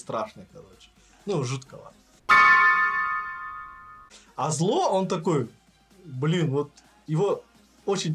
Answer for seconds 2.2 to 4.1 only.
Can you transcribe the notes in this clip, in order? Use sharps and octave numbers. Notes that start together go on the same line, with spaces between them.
C6 C#6 D#6 F6 A6 C#7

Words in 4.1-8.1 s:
А зло, он такой, блин, вот его очень